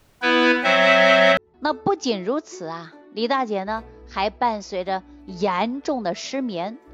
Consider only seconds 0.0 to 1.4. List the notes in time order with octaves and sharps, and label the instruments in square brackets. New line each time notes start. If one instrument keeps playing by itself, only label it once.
[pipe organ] B3 E4 B4
F#3 C4 C5 E5